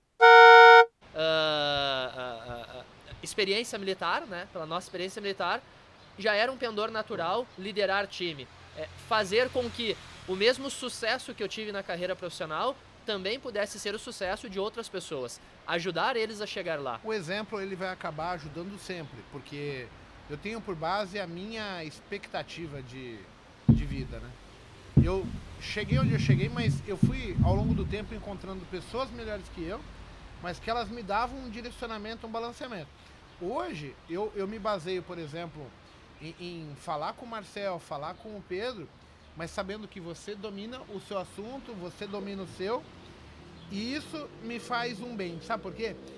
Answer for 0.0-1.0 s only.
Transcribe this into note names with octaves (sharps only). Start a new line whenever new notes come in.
A#4 F#5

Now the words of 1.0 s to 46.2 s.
uh, uh, experiência militar, né? Pela nossa experiência militar, já era um pendor natural liderar time. É, fazer com que o mesmo sucesso que eu tive na carreira profissional também pudesse ser o sucesso de outras pessoas, ajudar eles a chegar lá. O exemplo ele vai acabar ajudando sempre, porque eu tenho por base a minha expectativa de, de vida, né? Eu cheguei onde eu cheguei, mas eu fui ao longo do tempo encontrando pessoas melhores que eu, mas que elas me davam um direcionamento, um balanceamento. Hoje eu, eu me baseio, por exemplo, em, em falar com o Marcel, falar com o Pedro, mas sabendo que você domina o seu assunto, você domina o seu, e isso me faz um bem. Sabe por quê?